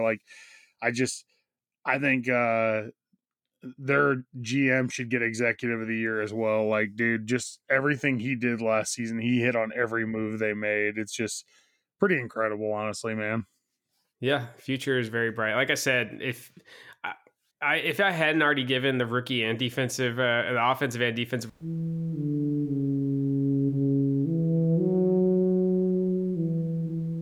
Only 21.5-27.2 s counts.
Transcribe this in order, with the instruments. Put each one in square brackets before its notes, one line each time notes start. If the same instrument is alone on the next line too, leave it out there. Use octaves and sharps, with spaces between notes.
[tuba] E3
D3
C#3
C#3
E3
F#3
E3
E3